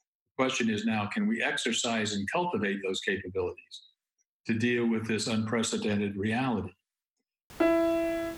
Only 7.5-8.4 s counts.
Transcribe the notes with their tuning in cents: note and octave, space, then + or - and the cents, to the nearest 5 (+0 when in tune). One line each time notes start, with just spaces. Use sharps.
E4 +15